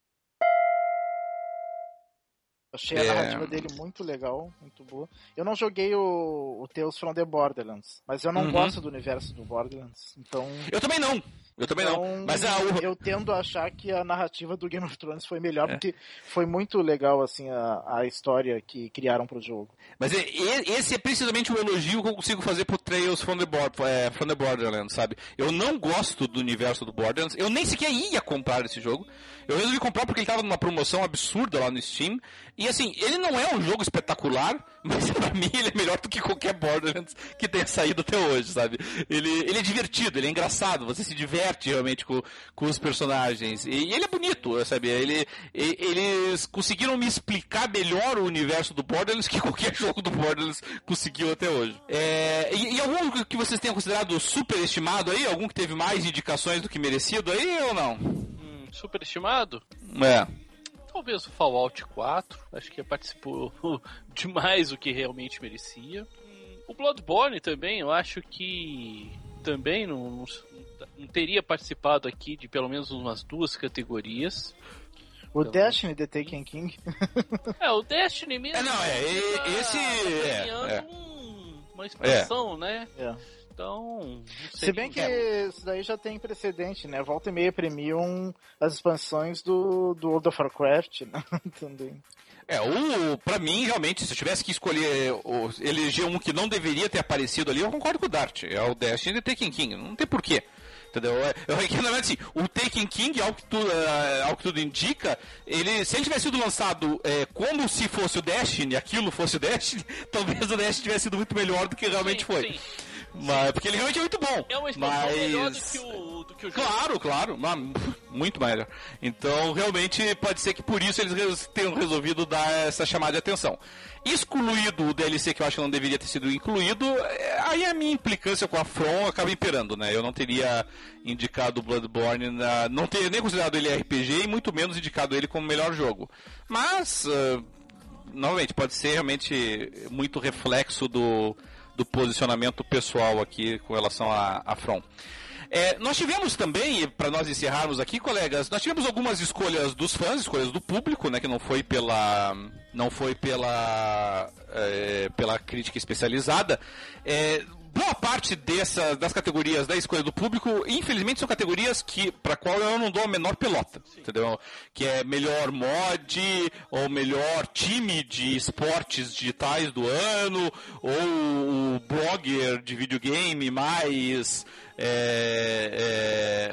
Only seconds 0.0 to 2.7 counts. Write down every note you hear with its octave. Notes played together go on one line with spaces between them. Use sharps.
E5 F5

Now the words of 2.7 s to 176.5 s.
achei a é... narrativa dele muito legal, muito boa. Eu não joguei o, o Tales from the Borderlands, mas eu não uhum. gosto do universo do Borderlands, então... Eu também não! Eu também então, não. Mas a, eu tendo a achar que a narrativa do Game of Thrones foi melhor, é. porque foi muito legal, assim, a, a história que criaram pro jogo. Mas é, esse é precisamente o elogio que eu consigo fazer pro Trails from the, Board, é, from the Borderlands, sabe? Eu não gosto do universo do Borderlands, eu nem sequer ia comprar esse jogo. Eu resolvi comprar porque ele tava numa promoção absurda lá no Steam. E assim, ele não é um jogo espetacular, mas pra mim ele é melhor do que qualquer Borderlands que tenha saído até hoje, sabe? Ele, ele é divertido, ele é engraçado, você se diverte realmente com, com os personagens. E, e ele é bonito, sabe? Ele, e, eles conseguiram me explicar melhor o universo do Borderlands que qualquer jogo do Borderlands conseguiu até hoje. É, e, e algum que vocês tenham considerado superestimado aí? Algum que teve mais indicações do que merecido aí ou não? Superestimado? É. Talvez o Fallout 4. Acho que participou demais o que realmente merecia. O Bloodborne também, eu acho que também não, não, não teria participado aqui de pelo menos umas duas categorias. O então, Destiny The Taken King. é, o Destiny mesmo. É, não, é, esse. Tá é, é. Um, uma expansão, é. né? É. Então. Se bem que é. isso daí já tem precedente, né? Volta e meia premiam as expansões do, do World of Warcraft, né? Também. É, o, pra mim, realmente, se eu tivesse que escolher o, eleger um que não deveria ter aparecido ali, eu concordo com o Dart. É o Destiny The Taken King. Não tem porquê. Entendeu? Eu, assim, o Taken King, ao que, tudo, uh, ao que tudo indica, ele, se ele tivesse sido lançado é, como se fosse o Destiny, aquilo fosse o Destiny, talvez o Destiny tivesse sido muito melhor do que realmente sim, foi. Sim. Mas, porque ele realmente é muito bom. É uma expansão mas... melhor do que o, do que o jogo. Claro, claro. Muito melhor. Então, realmente, pode ser que por isso eles tenham resolvido dar essa chamada de atenção. Excluído o DLC que eu acho que não deveria ter sido incluído, é, aí a minha implicância com a From acaba imperando, né? Eu não teria indicado Bloodborne, na... não teria nem considerado ele RPG e muito menos indicado ele como melhor jogo. Mas, uh, novamente, pode ser realmente muito reflexo do do posicionamento pessoal aqui com relação a, a From. É, nós tivemos também, para nós encerrarmos aqui, colegas, nós tivemos algumas escolhas dos fãs, escolhas do público, né, que não foi pela, não foi pela, é, pela crítica especializada. É, boa parte dessa, das categorias da escolha do público, infelizmente, são categorias que para qual eu não dou a menor pelota, Sim. entendeu? Que é melhor mod, ou melhor time de esportes digitais do ano, ou o blogger de videogame mais é,